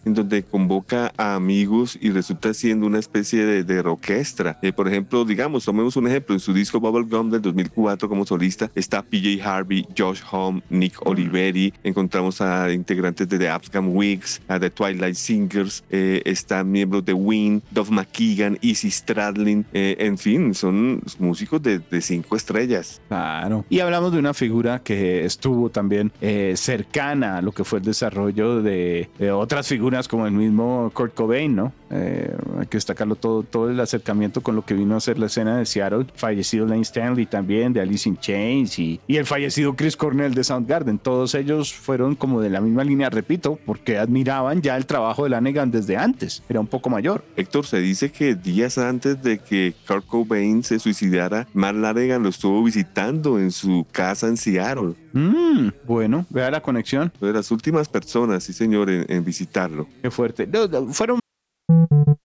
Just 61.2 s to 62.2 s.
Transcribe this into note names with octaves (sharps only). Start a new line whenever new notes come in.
E3
D3
D3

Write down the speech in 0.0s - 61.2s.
en donde convoca a amigos y resulta siendo una especie de, de orquestra. Eh, por ejemplo, digamos, tomemos un ejemplo, en su disco Bubblegum del 2004 como solista está PJ Harvey, Josh Home, Nick Oliveri, encontramos a integrantes de The Afghan Wigs, a The Twilight Singers, eh, están miembros de Win, Dove McKeegan, Easy Stradlin, eh, en fin, son músicos de, de, cinco estrellas. Claro. Y hablamos de una figura que estuvo también cercana a lo que fue el desarrollo de, de, otras figuras como el mismo Kurt Cobain, ¿no? hay que destacarlo todo, todo el acercamiento con lo que vino a ser la escena de Seattle, fallecido Lane Stanley también de Alice in Chains y, y el fallecido Chris Cornell de Soundgarden. Todos ellos fueron como de la misma línea, repito, porque admiraban ya el trabajo de Lanegan desde antes, era un poco mayor. Héctor, se dice que días antes de que Kurt Cobain se suicidara, Mark Lanegan lo estuvo visitando en su casa en Seattle. Mm, bueno, vea la conexión. De las últimas personas, sí señor, en, visitarlo. Qué fuerte. fueron